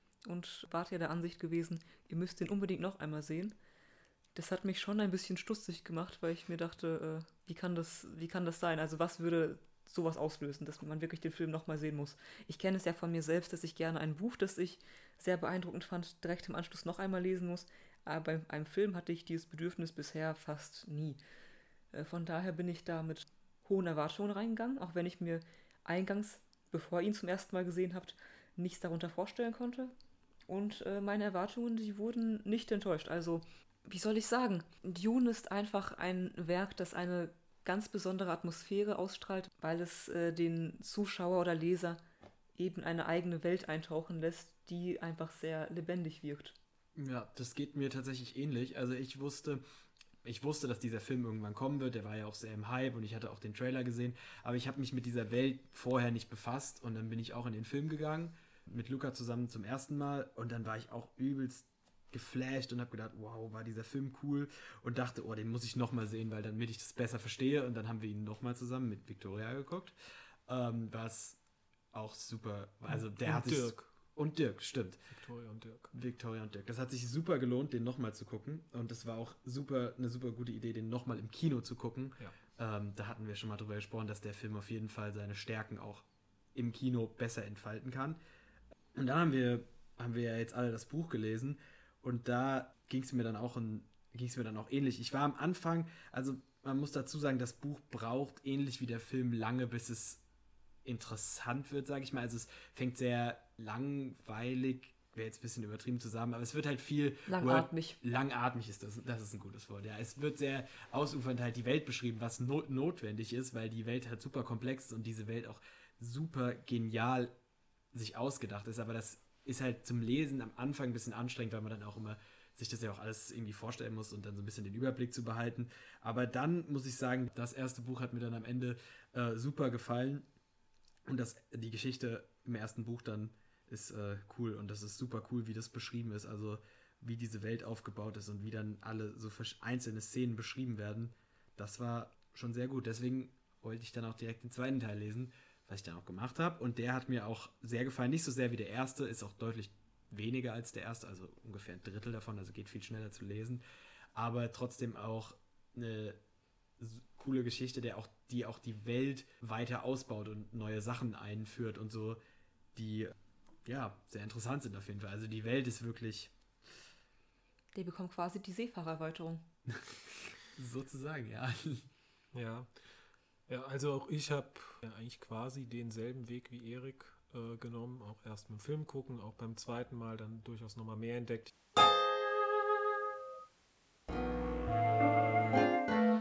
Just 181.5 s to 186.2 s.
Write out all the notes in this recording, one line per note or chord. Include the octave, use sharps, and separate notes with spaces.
G#4 C5 D#5 F5 G#5 A5 D#6
A#1 D#3 B3
A2 F5
A2 D4
C4 D4 F4 G#4 G5
A3 A#3 B4 F#6